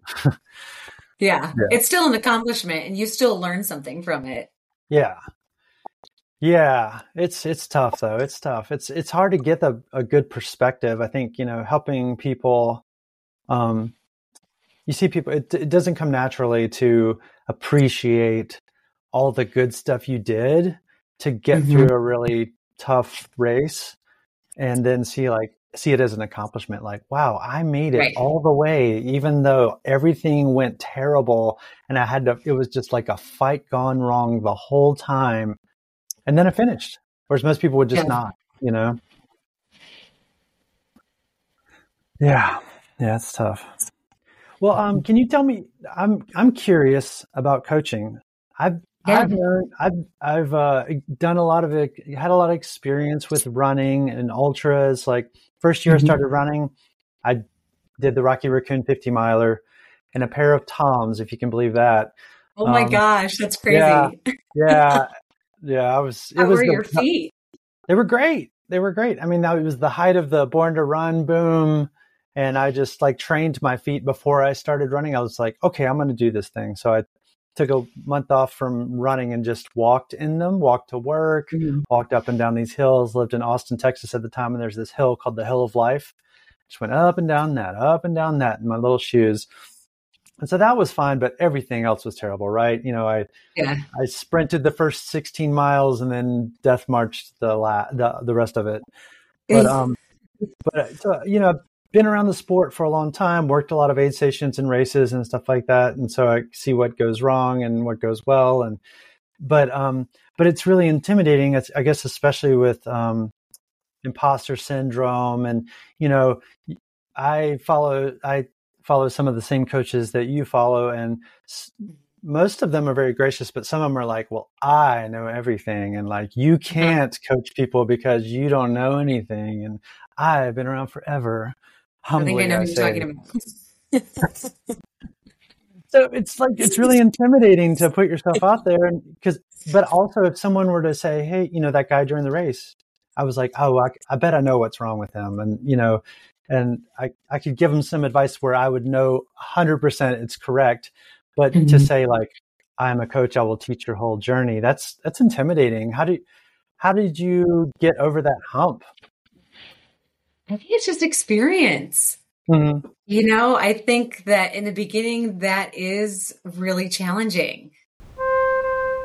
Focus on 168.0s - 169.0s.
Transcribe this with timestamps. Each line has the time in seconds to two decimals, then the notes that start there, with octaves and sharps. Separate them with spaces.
168.19 C5
168.63 C5